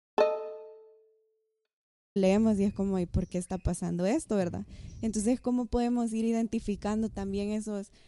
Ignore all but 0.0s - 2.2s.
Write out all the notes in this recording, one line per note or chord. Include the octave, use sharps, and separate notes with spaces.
A4 D#5